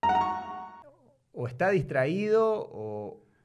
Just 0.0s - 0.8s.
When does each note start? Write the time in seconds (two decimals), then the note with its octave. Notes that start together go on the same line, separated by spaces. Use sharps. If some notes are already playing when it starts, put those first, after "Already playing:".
0.03 A#5
0.09 F#5
0.15 A#5
0.21 C#6